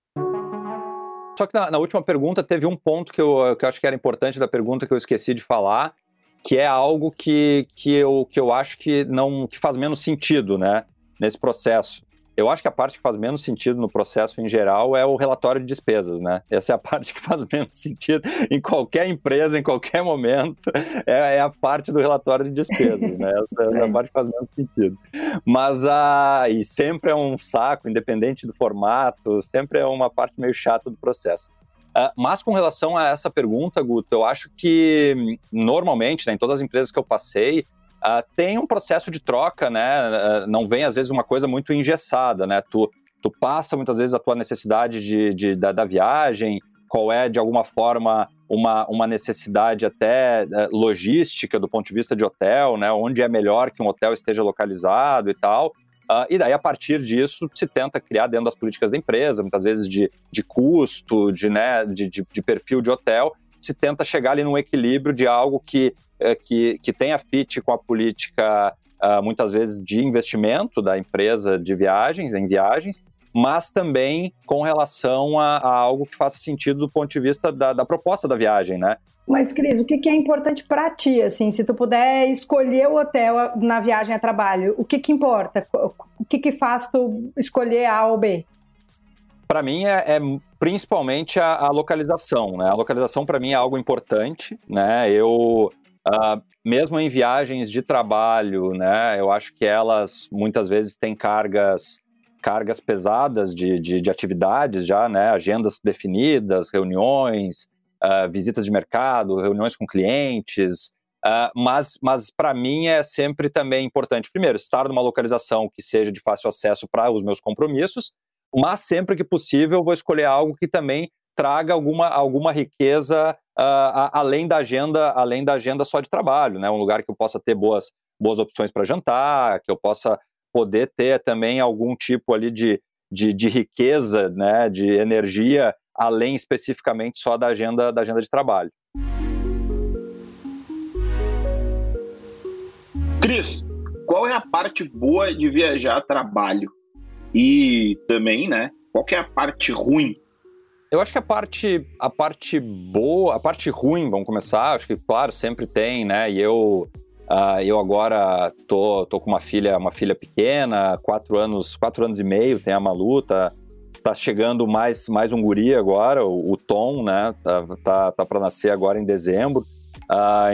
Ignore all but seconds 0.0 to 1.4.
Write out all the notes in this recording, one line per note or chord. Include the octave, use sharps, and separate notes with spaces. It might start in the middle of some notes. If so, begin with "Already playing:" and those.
D3 F#4
G#3
G#3 G#4
G#3
A3